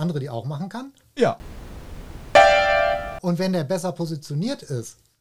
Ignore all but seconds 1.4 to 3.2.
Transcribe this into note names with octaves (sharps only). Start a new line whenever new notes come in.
D5 E5 F5 G5